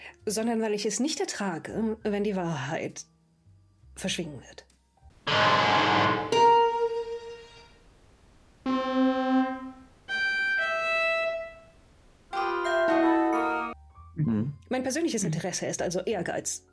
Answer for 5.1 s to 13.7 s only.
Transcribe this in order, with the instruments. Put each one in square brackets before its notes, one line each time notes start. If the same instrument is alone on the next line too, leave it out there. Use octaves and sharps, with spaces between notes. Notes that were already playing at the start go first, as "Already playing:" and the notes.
[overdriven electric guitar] G#2 D3
[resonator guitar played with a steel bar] A#4
[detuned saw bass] C4
[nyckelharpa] G5
E5
[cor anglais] F4 [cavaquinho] G4 B4 D#6 [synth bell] G5 D6
[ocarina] E5 [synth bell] F5 G6 C7
[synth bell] E4 [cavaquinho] F#4 D#5 C#6
[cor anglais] A4 [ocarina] B5
[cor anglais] A#3 [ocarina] D#6 [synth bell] C#7